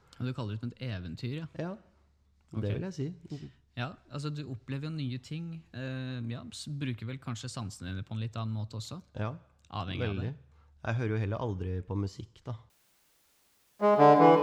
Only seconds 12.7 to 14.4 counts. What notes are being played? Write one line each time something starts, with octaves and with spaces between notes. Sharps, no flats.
G#3
D3
E3